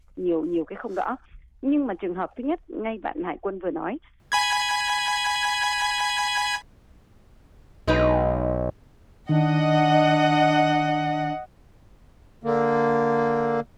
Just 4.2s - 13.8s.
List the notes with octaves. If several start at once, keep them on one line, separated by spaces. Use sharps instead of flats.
G#5 B5 G#6
B1 G#3 D#4 B4
D#3 D4 D#5 F#5
D3 A#3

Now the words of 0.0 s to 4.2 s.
nhiều nhiều cái không rõ. Nhưng mà trường hợp thứ nhất, ngay bạn Hải Quân vừa nói,